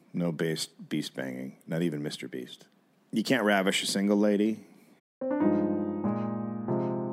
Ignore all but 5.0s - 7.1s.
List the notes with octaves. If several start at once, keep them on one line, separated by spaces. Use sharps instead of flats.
C4
D4
G2 F3 G#3 D#4
A#2 G#3
C3 F3 G#3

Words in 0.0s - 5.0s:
no beast, beast banging, not even Mr. Beast. You can't ravish a single lady.